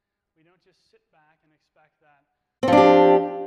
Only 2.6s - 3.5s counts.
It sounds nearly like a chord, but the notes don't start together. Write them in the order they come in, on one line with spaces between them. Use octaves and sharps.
C4 F3 D4 G4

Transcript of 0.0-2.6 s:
We don't just sit back and expect that